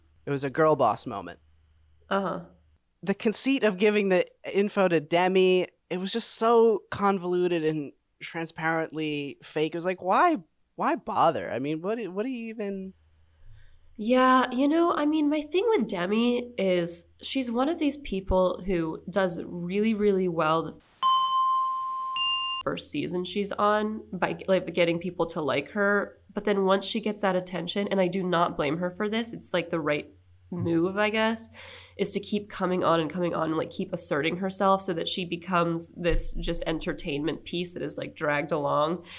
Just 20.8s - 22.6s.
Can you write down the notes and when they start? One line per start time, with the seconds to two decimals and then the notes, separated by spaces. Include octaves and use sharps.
21.03 C6
22.16 F7